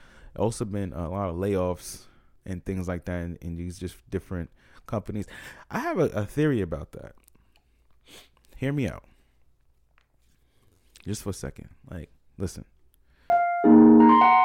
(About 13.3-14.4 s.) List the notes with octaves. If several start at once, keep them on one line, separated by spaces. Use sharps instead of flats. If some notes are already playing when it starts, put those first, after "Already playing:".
Already playing: F5
A#3 D#4 G#4
A#5
C6
F#5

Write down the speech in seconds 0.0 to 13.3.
also been a lot of layoffs and things like that in, in these just different companies. I have a, a theory about that. Hear me out, just for a second. Like, listen.